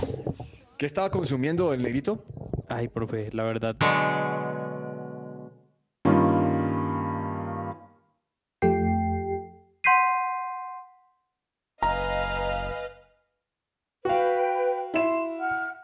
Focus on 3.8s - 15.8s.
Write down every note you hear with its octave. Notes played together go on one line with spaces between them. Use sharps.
B2 D3 F#3 G#3
G2 D#3 G3 A#3 C#4 F4
F2 F3 A3 G4 G5 C7
F#5 C6 G6 B6 C7 D#7
F#1 B4 D#5 F5 G#5 A#5 F6
F#4 B4 F5 G5
E4 C6 E7
F#5 F6